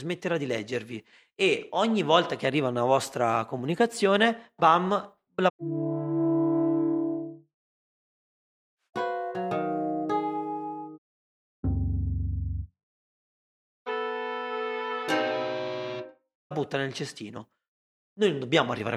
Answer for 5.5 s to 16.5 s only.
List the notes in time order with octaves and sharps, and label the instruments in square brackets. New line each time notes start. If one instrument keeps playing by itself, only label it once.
[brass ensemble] D3 E4
[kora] F#4 B4 C5 [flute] F5
[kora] F#3 [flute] F5
[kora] D#3
[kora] G#4 [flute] G#5
[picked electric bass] C#2 F#2 C4
[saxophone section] B3 A4
[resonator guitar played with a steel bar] C4 D#4 [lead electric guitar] F#4 D#5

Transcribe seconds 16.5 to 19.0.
butta nel cestino. Noi non dobbiamo arrivare